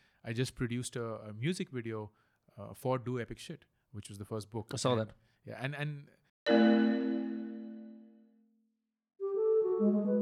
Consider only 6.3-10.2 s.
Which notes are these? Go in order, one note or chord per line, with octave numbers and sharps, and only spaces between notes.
A3 C4 E4 A#4 D5
G4
A4
F#4
G#3
G#3
B4